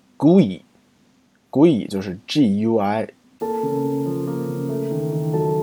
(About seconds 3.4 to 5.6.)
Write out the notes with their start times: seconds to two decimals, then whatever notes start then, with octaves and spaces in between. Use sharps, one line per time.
3.41 A#3 A4 A5
3.63 C#3
3.84 C#3
4.06 F3
4.27 A#3
4.48 C#3
4.69 A3
4.91 D#3
5.12 D#3
5.33 F#3 A4 A5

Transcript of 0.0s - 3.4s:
GUI，GUI 就是 GUI，